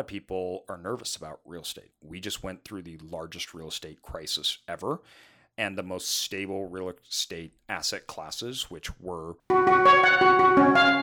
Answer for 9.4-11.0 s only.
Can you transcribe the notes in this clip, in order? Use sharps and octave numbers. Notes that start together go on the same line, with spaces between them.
F#4
F#4
C#5
F#5
F#4
F#4
C#4
F5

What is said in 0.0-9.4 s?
people are nervous about real estate. We just went through the largest real estate crisis ever, and the most stable real estate asset classes, which were